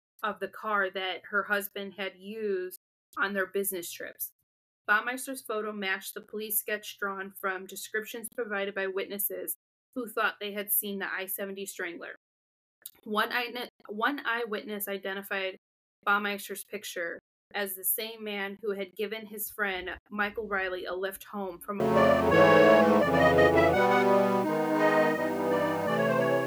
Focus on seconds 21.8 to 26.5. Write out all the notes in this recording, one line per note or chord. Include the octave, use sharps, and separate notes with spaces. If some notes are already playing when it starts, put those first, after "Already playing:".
Already playing: F2 C#3 F#3 A3
D5
G#2 E3 A3 C#5
F2 C#3 E3 D5
D5
D#5
D#5
E5
B2 G3 B3 F#5
F#5
D#3 G#3 B3 D#4
D#5
G2 E3 G3 B3 D#4
D5
C3 E3 A3 D5
C#5
C5
C#5